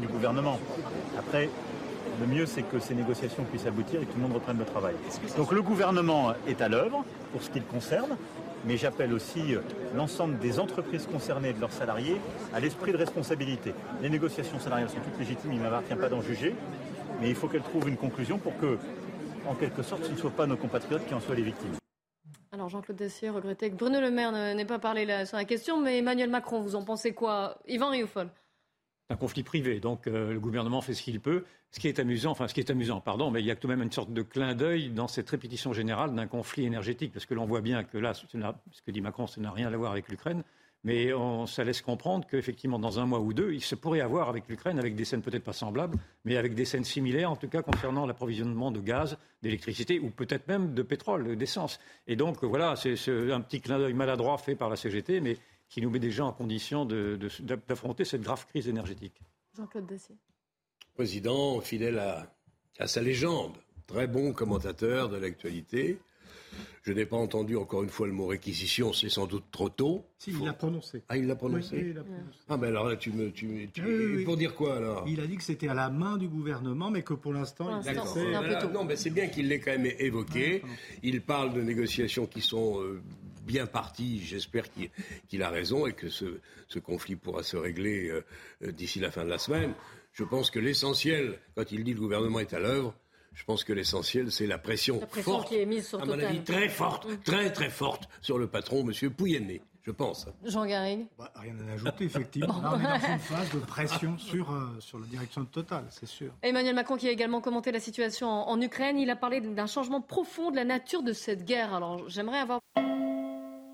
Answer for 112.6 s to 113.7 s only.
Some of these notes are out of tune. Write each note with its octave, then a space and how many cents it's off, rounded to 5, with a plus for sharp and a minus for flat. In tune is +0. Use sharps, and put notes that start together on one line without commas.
C4 +45 E5 +0